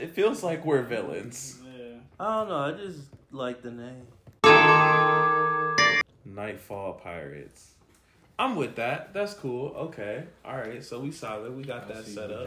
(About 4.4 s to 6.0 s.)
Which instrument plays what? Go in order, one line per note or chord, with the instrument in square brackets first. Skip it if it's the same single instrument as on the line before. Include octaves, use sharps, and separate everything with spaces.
[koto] D#3 F4 A4 [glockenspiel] D6 G#6
[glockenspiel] D6
[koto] D5 [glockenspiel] A6 A#6 C7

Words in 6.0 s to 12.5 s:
Nightfall Pirates. I'm with that. That's cool. Okay. All right. So we solid. We got I'll that see set up.